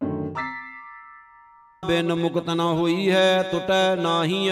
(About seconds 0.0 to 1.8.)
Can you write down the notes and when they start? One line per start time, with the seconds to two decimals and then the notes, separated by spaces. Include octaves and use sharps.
0.01 F#2 A2 D3 D#3
0.35 A#5 D6 E6 A6 B6 C7